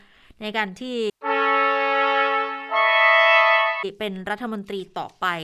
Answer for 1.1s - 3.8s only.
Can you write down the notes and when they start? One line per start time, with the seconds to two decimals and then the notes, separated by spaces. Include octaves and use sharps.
1.24 C#4 A4
2.72 D#5 E5 A5 B5 C#6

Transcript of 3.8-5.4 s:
เป็นรัฐมนตรีต่อไป